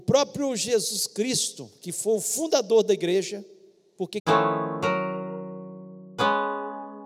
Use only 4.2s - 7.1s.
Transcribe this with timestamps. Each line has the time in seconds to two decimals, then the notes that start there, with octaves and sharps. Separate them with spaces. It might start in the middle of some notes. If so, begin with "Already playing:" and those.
4.27 D#3 F3 A3 B3 C#4 E4
4.82 F#3 A#4
6.18 G#3 B3 C#4 B4